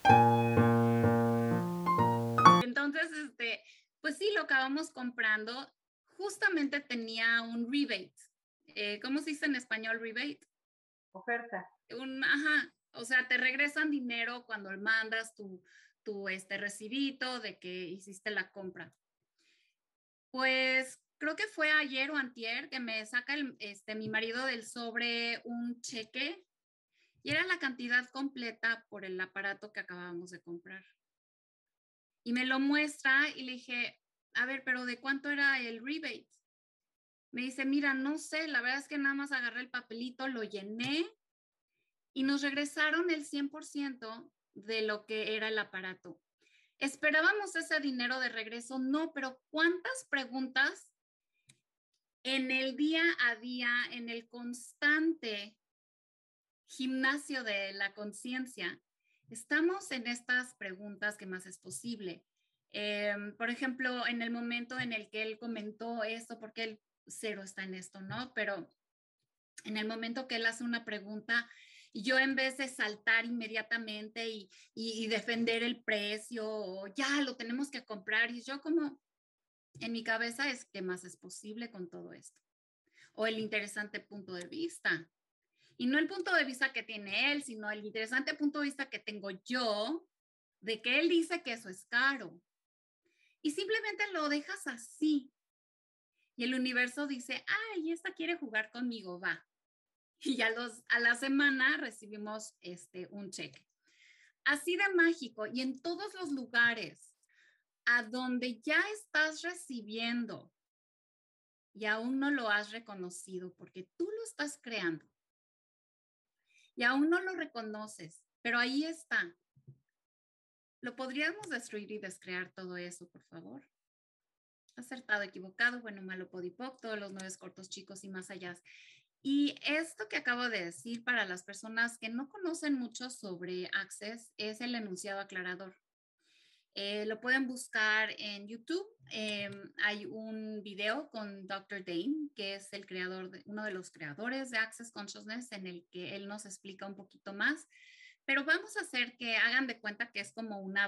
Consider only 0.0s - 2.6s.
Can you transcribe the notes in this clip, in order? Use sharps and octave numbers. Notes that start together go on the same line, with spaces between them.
G5
A#2 G#5
A#2
A#2
F3
C6
A#2 A#5
D#6
F3 C#6